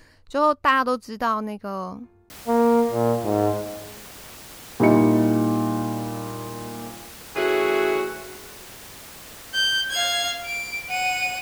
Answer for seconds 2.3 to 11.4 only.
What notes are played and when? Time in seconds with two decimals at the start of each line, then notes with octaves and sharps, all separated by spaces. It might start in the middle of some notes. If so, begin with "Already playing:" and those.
2.48 A#3
2.91 A#2
3.24 G#2
4.80 A#2 G3 D#4 E4 C#7
7.35 E3 A3 C#4 F#4 G#4
9.54 G6
9.91 F5 G#6
10.45 D7
10.89 F#5 D#7